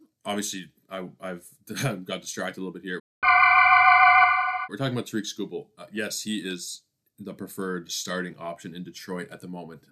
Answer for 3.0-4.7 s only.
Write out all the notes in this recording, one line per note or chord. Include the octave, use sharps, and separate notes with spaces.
F#5 C6 D6